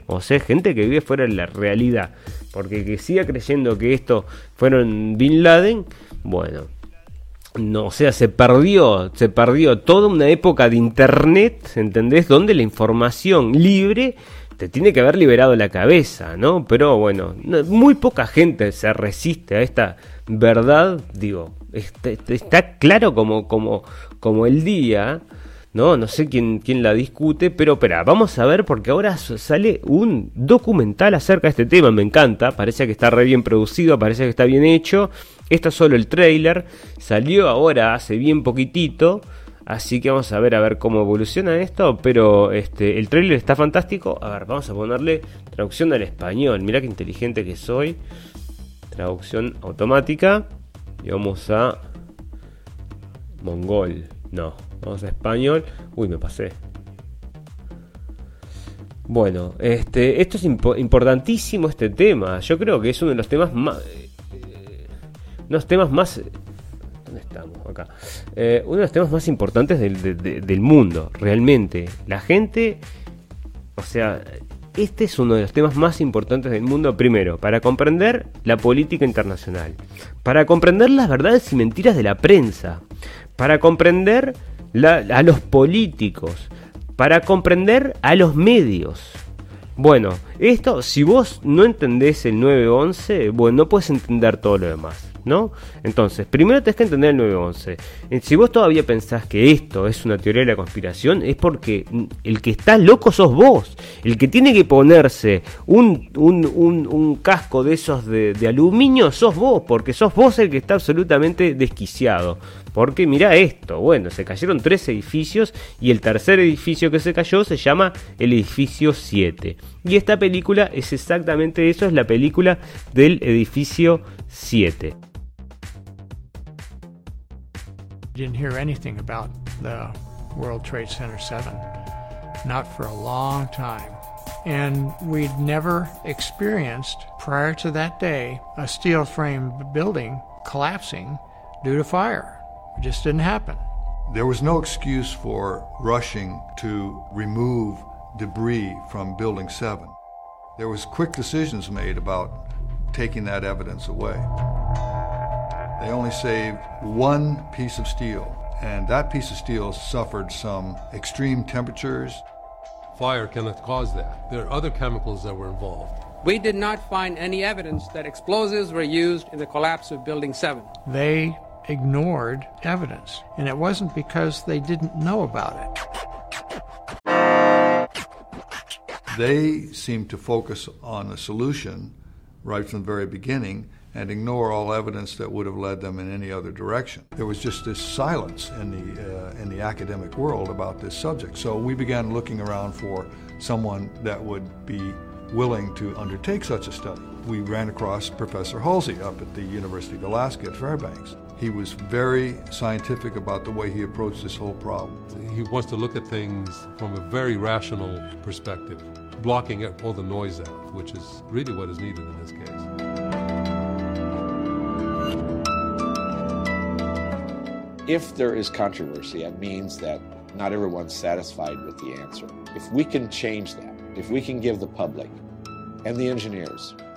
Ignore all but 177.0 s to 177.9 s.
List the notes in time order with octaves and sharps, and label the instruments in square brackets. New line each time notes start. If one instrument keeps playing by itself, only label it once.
[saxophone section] G#2 B2 D#3 F3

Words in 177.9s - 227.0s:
They seemed to focus on a solution right from the very beginning and ignore all evidence that would have led them in any other direction. There was just this silence in the, uh, in the academic world about this subject. So we began looking around for someone that would be willing to undertake such a study. We ran across Professor Halsey up at the University of Alaska at Fairbanks. He was very scientific about the way he approached this whole problem. He wants to look at things from a very rational perspective, blocking all the noise out, which is really what is needed in this case. If there is controversy, it means that not everyone's satisfied with the answer. If we can change that, if we can give the public and the engineers